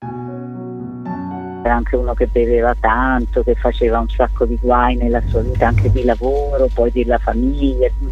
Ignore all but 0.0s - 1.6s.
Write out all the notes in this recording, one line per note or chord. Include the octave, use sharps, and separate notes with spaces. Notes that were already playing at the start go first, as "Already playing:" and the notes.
B2 G#5
C#4
F#3
B2
F#2 A5
F#3 F#5